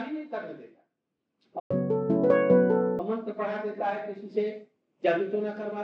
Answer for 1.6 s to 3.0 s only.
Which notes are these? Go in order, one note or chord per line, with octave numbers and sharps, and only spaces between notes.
C#3 F#3 B3 C#5
A4
F#3 A3 C#4 E4
B4
C#5
F#3 B3 B4
A4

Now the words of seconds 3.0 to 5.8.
और मंत्र पढ़ा देता है किसी से जादू टोना करवा